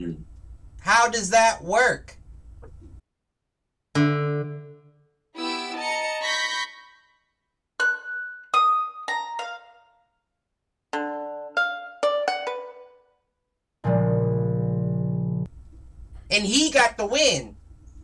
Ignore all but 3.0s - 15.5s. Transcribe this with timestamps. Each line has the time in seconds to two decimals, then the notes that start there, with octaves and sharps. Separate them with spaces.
3.95 D3
5.36 B3 E4 G4 E6 D7
5.77 D#5 A5 A#5 C#7
6.22 B5 C#6 G6 A#6 B6
7.80 F#6
8.54 D#6
9.08 A#5
9.39 F5
10.93 D3
11.57 F5
12.03 D5
12.28 F#5
12.47 B4
13.84 A#1 A#2 C#3 F3 G#3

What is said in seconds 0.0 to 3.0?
Mm. How does that work?